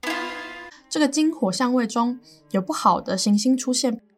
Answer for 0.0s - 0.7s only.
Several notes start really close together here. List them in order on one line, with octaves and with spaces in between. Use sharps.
B3 E4 F4